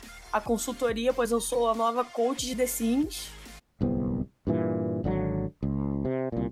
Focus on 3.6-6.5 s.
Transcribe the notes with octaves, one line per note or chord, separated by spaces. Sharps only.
D1 C2 B3 C4
G2 A#2 E3
G#1 D3 F3 F#3
C#2
C3
C2 A#2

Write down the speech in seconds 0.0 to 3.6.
à consultoria, pois eu sou a nova coach de The Sims.